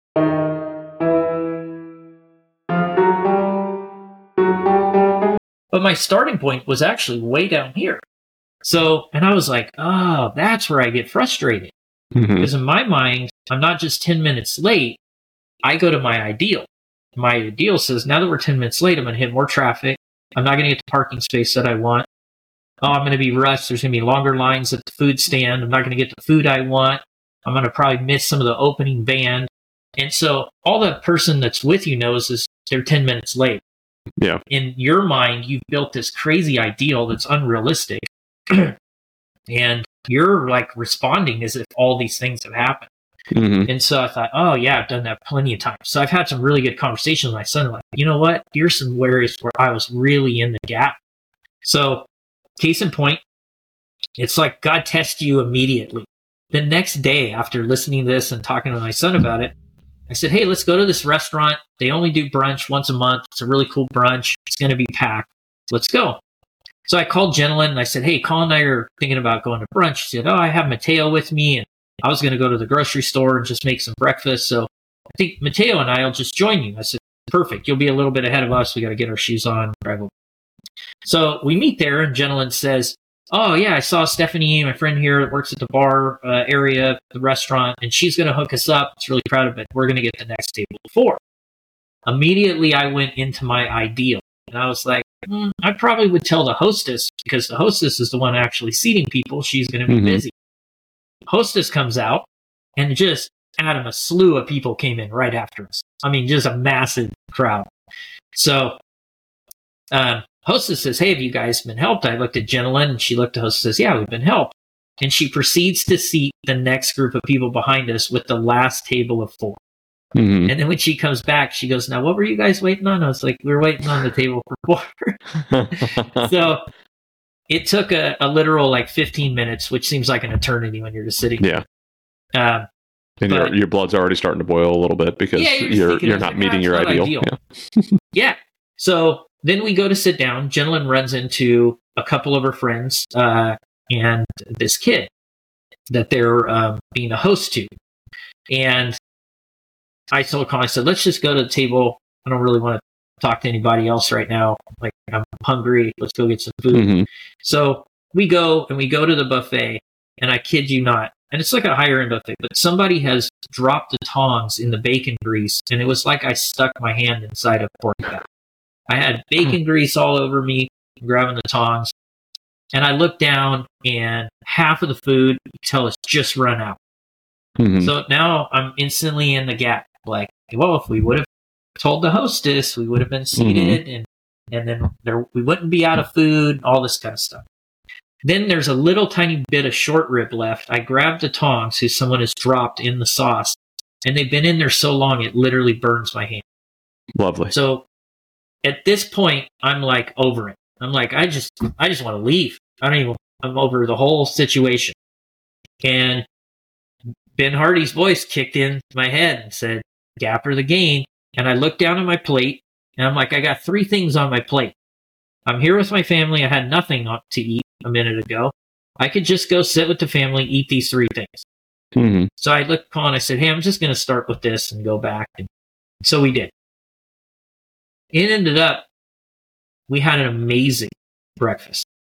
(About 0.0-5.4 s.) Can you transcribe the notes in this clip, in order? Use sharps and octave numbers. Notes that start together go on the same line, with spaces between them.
D#3 D#4
E3 E4
F3 F4
F#3 F#4
G3 G4
F#3 F#4
G3 G4
G3 G4
G#3 G#4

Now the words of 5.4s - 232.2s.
but my starting point was actually way down here. So and i was like oh that's where i get frustrated hmm because in my mind, I'm not just 10 minutes late. I go to my ideal. My ideal says, now that we're 10 minutes late, I'm going to hit more traffic. I'm not going to get the parking space that I want. Oh, I'm going to be rushed. There's going to be longer lines at the food stand. I'm not going to get the food I want. I'm going to probably miss some of the opening band. And so all the person that's with you knows is they're 10 minutes late. Yeah. In your mind, you've built this crazy ideal that's unrealistic. and you're like responding as if all these things have happened. hmm And so I thought, oh yeah, I've done that plenty of times. So I've had some really good conversations with my son. Like, you know what? Here's some areas where I was really in the gap. So, case in point, it's like God tests you immediately. The next day, after listening to this and talking to my son about it, I said, hey, let's go to this restaurant. They only do brunch once a month. It's a really cool brunch. It's going to be packed. Let's go. So I called Jenilyn and I said, hey, Colin and I are thinking about going to brunch. She said, oh, I have Mateo with me and I was going to go to the grocery store and just make some breakfast. So I think Mateo and I will just join you. I said, perfect. You'll be a little bit ahead of us. We got to get our shoes on. So we meet there and Jenilyn says, oh yeah, I saw Stephanie, my friend here that works at the bar uh, area, the restaurant, and she's going to hook us up. It's really proud of it. We're going to get the next table four. Immediately I went into my ideal and I was like, hmm, I probably would tell the hostess because the hostess is the one actually seating people. She's going to be Mhm. busy. Hostess comes out and just Adam, a slew of people came in right after us. I mean, just a massive crowd. So, um, hostess says, Hey, have you guys been helped? I looked at Jenilyn and she looked at hostess, says, Yeah, we've been helped. And she proceeds to seat the next group of people behind us with the last table of four. Hmm And then when she comes back, she goes, Now, what were you guys waiting on? I was like, We were waiting on the table for four. so it took a, a literal like 15 minutes, which seems like an eternity when you're just sitting. yeah. Um, And But- your, your blood's already starting to boil a little bit because Yeah, you're you're you're not like, meeting "Ah, your ideal. ideal." Yeah. Yeah. So then we go to sit down. Jenilyn runs into a couple of her friends uh, and this kid that they're um, being a host to. And I told Colin, I said, let's just go to the table. I don't really want to talk to anybody else right now. Like, I'm hungry. Let's go get some food. Mhm. So we go and we go to the buffet, and I kid you not, and it's like a higher end buffet, but somebody has dropped the tongs in the bacon grease, and it was like I stuck my hand inside a pork fat. I had bacon grease all over me, grabbing the tongs. And I looked down and half of the food, you tell us just run out. Mm-hmm. So now I'm instantly in the gap. Like, well, if we would have told the hostess, we would have been seated mm-hmm. and, and then there, we wouldn't be out of food, all this kind of stuff. Then there's a little tiny bit of short rib left. I grabbed the tongs who someone has dropped in the sauce and they've been in there so long it literally burns my hand. Lovely. So at this point, I'm like over it. I'm like, I just, I just want to leave. I don't even, I'm over the whole situation. And Ben Hardy's voice kicked in my head and said, Gapper the gain. And I looked down at my plate and I'm like, I got three things on my plate. I'm here with my family. I had nothing to eat a minute ago. I could just go sit with the family, eat these three things. Mm-hmm. So I looked upon, I said, Hey, I'm just going to start with this and go back. And so we did. It ended up, we had an amazing breakfast.